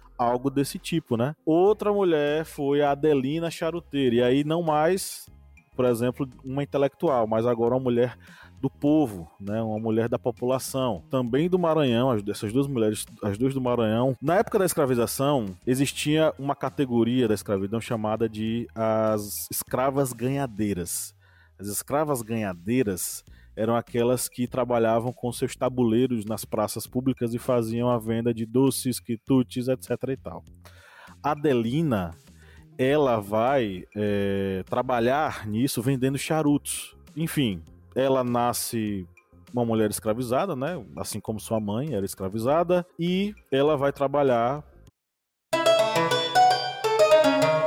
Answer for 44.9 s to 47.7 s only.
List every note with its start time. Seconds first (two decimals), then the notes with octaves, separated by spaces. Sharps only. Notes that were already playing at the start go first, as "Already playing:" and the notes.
45.53 E4
45.66 E5
45.79 A3
45.96 E3
46.11 B4
46.35 F#5
46.51 G5
46.84 A4
46.99 D#5
47.11 D#4
47.24 C#4
47.42 D#3